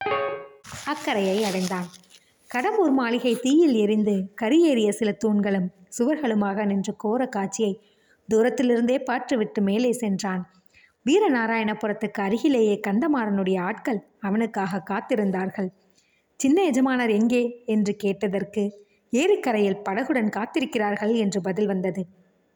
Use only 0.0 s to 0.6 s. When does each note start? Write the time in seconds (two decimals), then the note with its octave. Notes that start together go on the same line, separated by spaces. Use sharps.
0.01 G5
0.06 G#4
0.11 C#5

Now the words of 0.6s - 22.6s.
அக்கரையை அடைந்தான். கடம்பூர் மாளிகை தீயில் எரிந்து கரியேறிய சில தூண்களும் சுவர்களுமாக நின்ற கோர காட்சியை தூரத்திலிருந்தே பார்த்துவிட்டு மேலே சென்றான். வீரநாராயணபுரத்துக்கு அருகிலேயே கந்தமாறனுடைய ஆட்கள் அவனுக்காக காத்திருந்தார்கள். சின்ன எஜமானர் எங்கே என்று கேட்டதற்கு ஏரிக்கரையில் படகுடன் காத்திருக்கிறார்கள் என்று பதில் வந்தது.